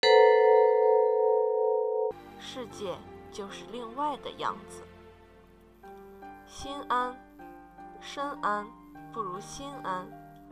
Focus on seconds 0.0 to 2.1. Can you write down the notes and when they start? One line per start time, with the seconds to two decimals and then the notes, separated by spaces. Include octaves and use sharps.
0.03 A4 B4 C5 F#5 A#5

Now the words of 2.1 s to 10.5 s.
世界就是另外的样子。心安，身安不如心安；